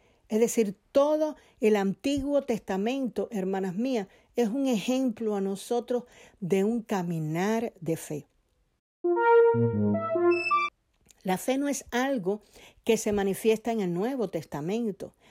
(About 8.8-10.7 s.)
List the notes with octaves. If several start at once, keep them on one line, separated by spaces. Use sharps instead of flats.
F4
A#4
A#4
A#2
G#2
E5
F4
E7
D6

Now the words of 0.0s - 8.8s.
Es decir, todo el Antiguo Testamento, hermanas mías, es un ejemplo a nosotros de un caminar de fe.